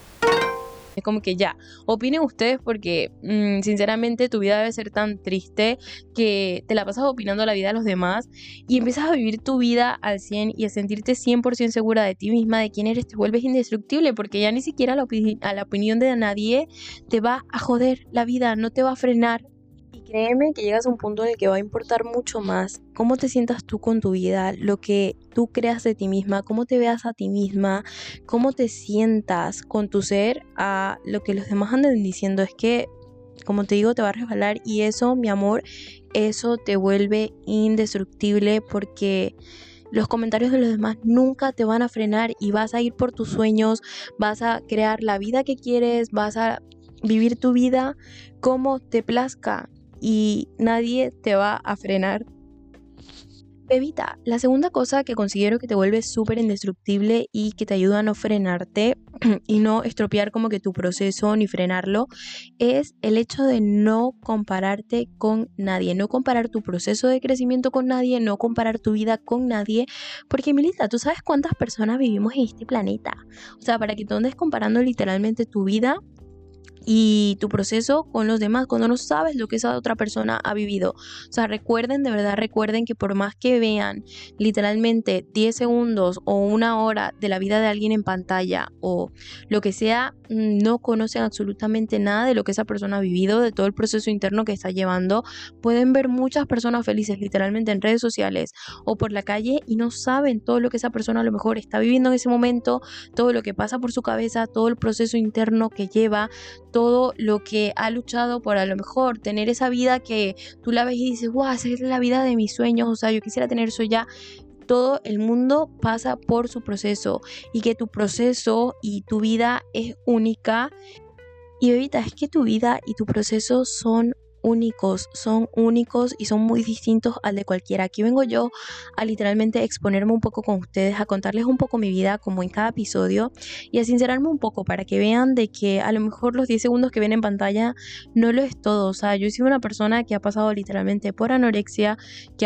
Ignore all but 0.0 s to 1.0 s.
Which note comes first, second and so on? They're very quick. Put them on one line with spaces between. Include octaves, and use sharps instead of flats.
A#4 F#4 A#5 C5 G5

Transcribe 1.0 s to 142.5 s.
es como que ya, opinen ustedes porque mm, sinceramente tu vida debe ser tan triste que te la pasas opinando la vida de los demás y empiezas a vivir tu vida al 100 y a sentirte 100% segura de ti misma, de quién eres, te vuelves indestructible porque ya ni siquiera la a la opinión de nadie te va a joder la vida, no te va a frenar. Y créeme que llegas a un punto en el que va a importar mucho más cómo te sientas tú con tu vida, lo que tú creas de ti misma, cómo te veas a ti misma, cómo te sientas con tu ser, a lo que los demás andan diciendo. Es que, como te digo, te va a resbalar y eso, mi amor, eso te vuelve indestructible porque los comentarios de los demás nunca te van a frenar y vas a ir por tus sueños, vas a crear la vida que quieres, vas a vivir tu vida como te plazca y nadie te va a frenar. Bebita, la segunda cosa que considero que te vuelve súper indestructible y que te ayuda a no frenarte y no estropear como que tu proceso ni frenarlo es el hecho de no compararte con nadie, no comparar tu proceso de crecimiento con nadie, no comparar tu vida con nadie, porque Milita, tú sabes cuántas personas vivimos en este planeta. O sea, para que tú andes comparando literalmente tu vida y tu proceso con los demás cuando no sabes lo que esa otra persona ha vivido. O sea, recuerden, de verdad recuerden que por más que vean literalmente 10 segundos o una hora de la vida de alguien en pantalla o lo que sea, no conocen absolutamente nada de lo que esa persona ha vivido, de todo el proceso interno que está llevando. Pueden ver muchas personas felices literalmente en redes sociales o por la calle y no saben todo lo que esa persona a lo mejor está viviendo en ese momento, todo lo que pasa por su cabeza, todo el proceso interno que lleva, todo lo que ha luchado por a lo mejor tener esa vida que tú la ves y dices, wow, esa es la vida de mis sueños, o sea, yo quisiera tener eso ya. Todo el mundo pasa por su proceso y que tu proceso y tu vida es única. Y ahorita es que tu vida y tu proceso son únicos, son únicos y son muy distintos al de cualquiera. Aquí vengo yo a literalmente exponerme un poco con ustedes, a contarles un poco mi vida como en cada episodio y a sincerarme un poco para que vean de que a lo mejor los 10 segundos que ven en pantalla no lo es todo. O sea, yo sido una persona que ha pasado literalmente por anorexia, que